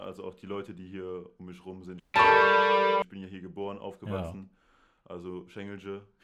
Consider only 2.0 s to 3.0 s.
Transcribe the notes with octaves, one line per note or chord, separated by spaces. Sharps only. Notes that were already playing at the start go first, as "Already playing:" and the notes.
G3 A4 A#4 A5 B5 C#6